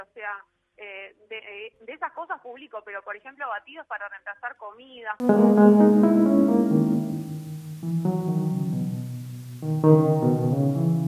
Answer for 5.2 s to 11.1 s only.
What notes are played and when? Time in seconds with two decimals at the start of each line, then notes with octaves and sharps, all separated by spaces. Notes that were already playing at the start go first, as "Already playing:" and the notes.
Already playing: B3
5.29 G#3
5.36 A#3
5.58 G#3
5.80 D#4
6.03 E4
6.26 C#4
6.48 A#3
6.71 D#3
7.83 E3
8.05 F#3
8.28 D#3
8.51 C#3
8.73 B2
9.62 D#3
9.84 D#3
9.92 C#3
10.22 B2
10.52 C#3
10.76 E3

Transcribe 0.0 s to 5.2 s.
O sea, eh, de, de, esas cosas publico, pero por ejemplo, batidos para reemplazar comidas,